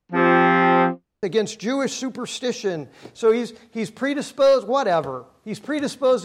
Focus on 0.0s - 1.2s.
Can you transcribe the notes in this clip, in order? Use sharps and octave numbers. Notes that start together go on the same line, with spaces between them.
F3 C4 G4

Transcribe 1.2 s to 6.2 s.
against Jewish superstition, so he's, he's predisposed, whatever. He's predisposed